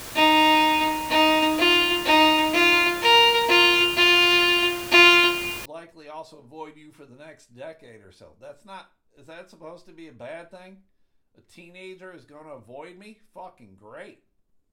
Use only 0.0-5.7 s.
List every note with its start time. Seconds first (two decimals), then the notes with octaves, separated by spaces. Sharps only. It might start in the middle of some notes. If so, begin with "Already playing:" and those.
0.15 D#4
1.10 D#4
1.58 F4
2.05 D#4
2.53 F4
3.01 A#4
3.48 F4
3.96 F4
4.91 F4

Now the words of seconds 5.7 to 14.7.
likely also avoid you for the next decade or so. That's not, is that supposed to be a bad thing? A teenager is going to avoid me? Fucking great.